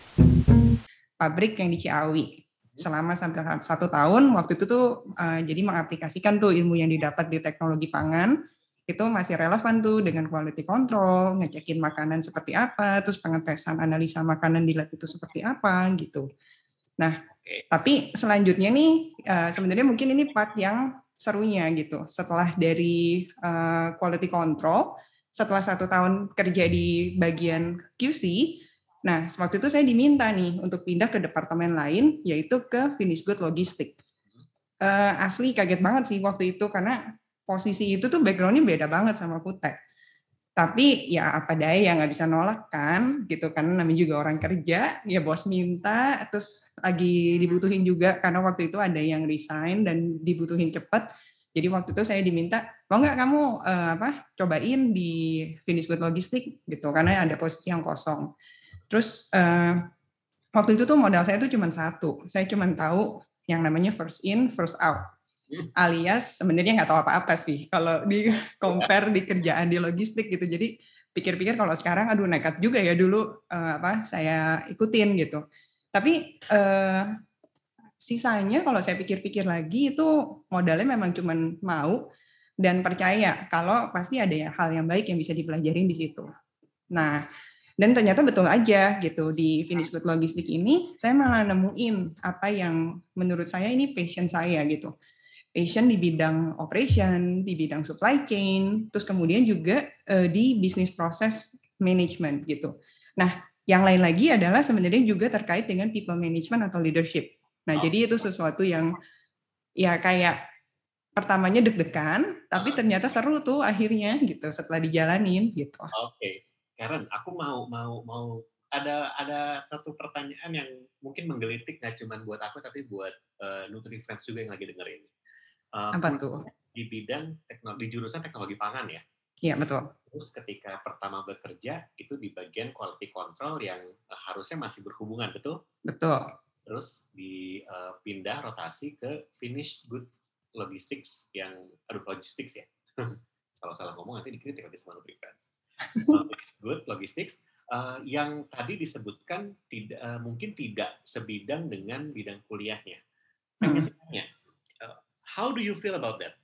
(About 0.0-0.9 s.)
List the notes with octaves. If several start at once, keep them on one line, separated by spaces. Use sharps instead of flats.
A1 D#2 B2 F3
C#2 A2 G3 A#3